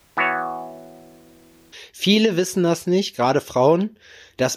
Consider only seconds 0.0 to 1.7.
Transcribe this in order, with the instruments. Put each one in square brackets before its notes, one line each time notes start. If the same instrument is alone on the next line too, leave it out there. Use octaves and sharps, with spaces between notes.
[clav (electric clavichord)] E3 B3 F#4 C#5